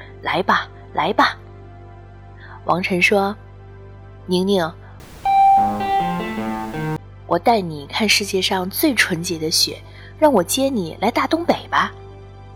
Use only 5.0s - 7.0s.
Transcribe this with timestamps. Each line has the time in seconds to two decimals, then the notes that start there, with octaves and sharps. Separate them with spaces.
5.25 G5
5.57 G#2
5.80 G4
6.00 F3
6.20 A3
6.37 A2
6.74 D#3